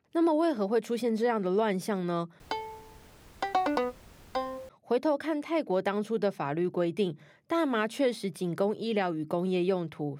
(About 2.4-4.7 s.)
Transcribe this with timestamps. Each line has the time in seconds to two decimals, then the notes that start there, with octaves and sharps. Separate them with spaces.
2.51 A4
3.42 G4
3.55 F#4
3.66 D4
3.77 B3
4.35 C4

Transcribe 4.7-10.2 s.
回头看泰国当初的法律规定，大麻确实仅供医疗与工业用途。